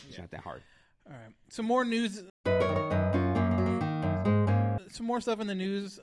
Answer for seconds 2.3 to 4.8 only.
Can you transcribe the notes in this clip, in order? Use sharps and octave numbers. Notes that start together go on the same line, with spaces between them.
F#2 B4 D#5
A#4 C#5
D#3
A#4 C#5
F#2 B4 D#5
F#2 C#4 F4
F#2 A#3 C#4
A#3
F#3
A#3
D#3
F#2
G#2 G#3
G#2 A#3 C#4